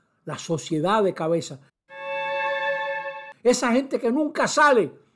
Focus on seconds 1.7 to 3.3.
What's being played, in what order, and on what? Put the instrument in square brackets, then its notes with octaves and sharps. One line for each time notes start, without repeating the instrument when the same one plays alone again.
[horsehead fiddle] C#5 A5